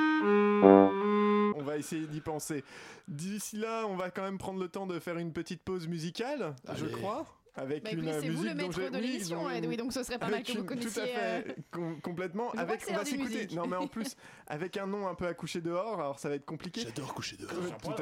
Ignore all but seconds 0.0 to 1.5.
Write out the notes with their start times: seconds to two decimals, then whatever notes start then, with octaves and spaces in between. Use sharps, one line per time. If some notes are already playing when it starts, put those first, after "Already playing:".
Already playing: D#4
0.24 G#3
0.62 G2 G3
1.01 G#3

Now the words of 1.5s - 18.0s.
on va essayer d'y penser. D'ici là, on va quand même prendre le temps de faire une petite pause musicale, je crois. Avec Bah, une écoutez, c'est vous musique le maître de oui, l'émission, Edoui, donc ce serait pas mal que vous une- Tout à connaissiez, fait, euh, com- complètement. je Avec, on va s'écouter. Non, mais en plus, avec un nom un peu à coucher dehors, alors ça va être compliqué. J'adore coucher dehors. Euh, Tout